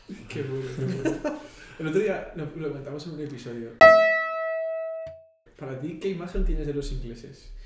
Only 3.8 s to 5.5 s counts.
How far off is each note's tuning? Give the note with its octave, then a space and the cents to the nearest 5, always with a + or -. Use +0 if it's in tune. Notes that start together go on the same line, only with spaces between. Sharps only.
E5 -30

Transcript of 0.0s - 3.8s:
Qué bueno, qué bueno. El otro día lo, lo comentamos en un episodio.